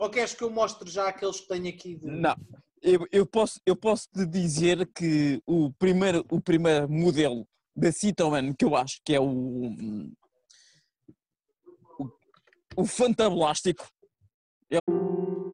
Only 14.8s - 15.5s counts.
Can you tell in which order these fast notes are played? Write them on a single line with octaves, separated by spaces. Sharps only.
F3 G4 F#3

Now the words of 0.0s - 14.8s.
Ou queres que eu mostre já aqueles que tenho aqui? De... Não, eu, eu, posso, eu posso te dizer que o primeiro, o primeiro modelo da Citroën que eu acho que é o, o, o fantablástico é